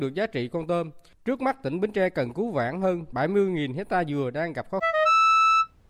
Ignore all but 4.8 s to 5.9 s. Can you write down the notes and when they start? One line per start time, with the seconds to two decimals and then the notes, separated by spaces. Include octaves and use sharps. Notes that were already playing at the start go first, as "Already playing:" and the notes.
4.82 E5
4.94 D#5
5.05 E6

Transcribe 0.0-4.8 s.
được giá trị con tôm. Trước mắt tỉnh Bến Tre cần cứu vãn hơn 70.000 hecta dừa đang gặp khó